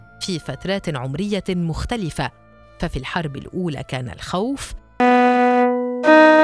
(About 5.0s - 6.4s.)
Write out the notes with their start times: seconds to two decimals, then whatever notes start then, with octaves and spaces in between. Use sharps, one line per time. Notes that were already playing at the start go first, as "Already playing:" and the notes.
Already playing: B3
6.05 D#4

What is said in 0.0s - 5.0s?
في فترات عمرية مختلفة. ففي الحرب الأولى كان الخوف